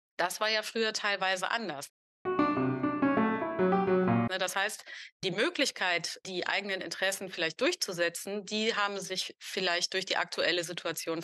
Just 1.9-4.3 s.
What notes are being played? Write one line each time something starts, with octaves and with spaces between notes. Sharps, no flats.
F#4
D4
C3
D4
C#4
A3
E4
F#3
G4
F#3
A#2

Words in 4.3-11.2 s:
Ne? Das heißt, die Möglichkeit, die eigenen Interessen vielleicht durchzusetzen, die haben sich vielleicht durch die aktuelle Situation